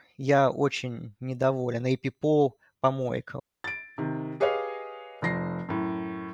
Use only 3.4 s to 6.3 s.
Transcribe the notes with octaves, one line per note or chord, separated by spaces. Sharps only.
A6 D7
C3 D#3
G4 G#4 B4 C#5 D#5 F5
F1 F3 A#6 C7
F#2 A2